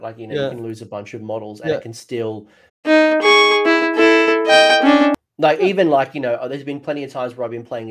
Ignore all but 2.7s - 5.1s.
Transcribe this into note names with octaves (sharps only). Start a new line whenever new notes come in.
D#4
G#4 C#6
E4
E4 A4
D#5 G5
C#4 D4